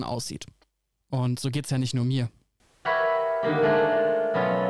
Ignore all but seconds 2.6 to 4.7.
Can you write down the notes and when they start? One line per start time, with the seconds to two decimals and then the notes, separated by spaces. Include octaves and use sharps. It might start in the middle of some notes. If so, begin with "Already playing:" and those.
2.85 F#4 G4 A#4 B4 C#5 E5
3.43 D3 D#3 A#3 G4
3.62 G#3 A3 D4 A#4 C5
3.92 F4
4.34 B2 F#3 B3 C#4 F4 A4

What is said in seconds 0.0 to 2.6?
aussieht. Und so geht's ja nicht nur mir.